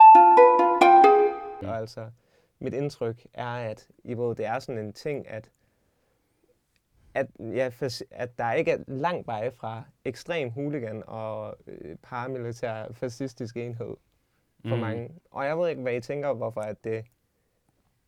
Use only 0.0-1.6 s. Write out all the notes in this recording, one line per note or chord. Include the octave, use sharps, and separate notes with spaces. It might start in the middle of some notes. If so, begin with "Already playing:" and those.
Already playing: A5
F4
B4
F4
F4 G5
G#4